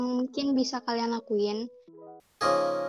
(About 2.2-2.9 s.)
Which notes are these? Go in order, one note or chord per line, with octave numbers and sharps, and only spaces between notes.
C#3 F3 A#3 D#4 G#4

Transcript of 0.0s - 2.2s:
mungkin bisa kalian lakuin,